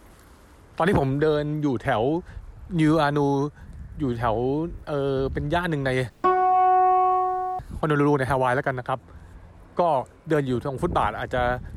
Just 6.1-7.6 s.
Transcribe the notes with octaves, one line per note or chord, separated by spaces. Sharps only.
F#4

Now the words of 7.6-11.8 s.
ฮอนโนลูลูในฮาวายแล้วกันนะครับก็เดินอยู่ตรงฟุตบาทอาจจะ